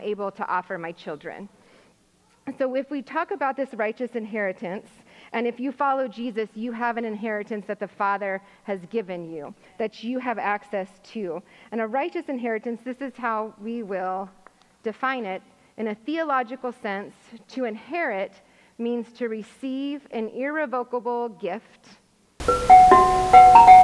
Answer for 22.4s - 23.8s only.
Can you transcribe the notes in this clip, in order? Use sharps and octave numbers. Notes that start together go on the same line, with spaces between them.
B4
F#5
F#4 E5
B4 F#5
A#5
F#5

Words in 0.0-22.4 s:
able to offer my children. So, if we talk about this righteous inheritance, and if you follow Jesus, you have an inheritance that the Father has given you, that you have access to. And a righteous inheritance, this is how we will define it in a theological sense. To inherit means to receive an irrevocable gift